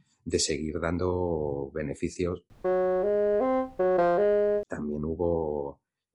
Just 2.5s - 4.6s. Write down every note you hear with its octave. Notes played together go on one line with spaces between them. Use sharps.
F#3
G#3
C4
F#3
F3
G#3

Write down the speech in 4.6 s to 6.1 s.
También hubo,